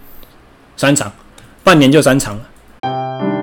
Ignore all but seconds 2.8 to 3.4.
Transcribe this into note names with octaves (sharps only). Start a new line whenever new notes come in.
C3 G5
D#3 G3 D4